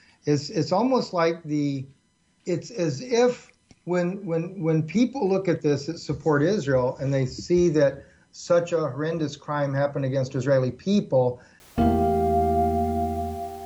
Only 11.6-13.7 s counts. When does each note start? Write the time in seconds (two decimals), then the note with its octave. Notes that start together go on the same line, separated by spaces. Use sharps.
11.78 E2 A3 A#3 E4 G4 F5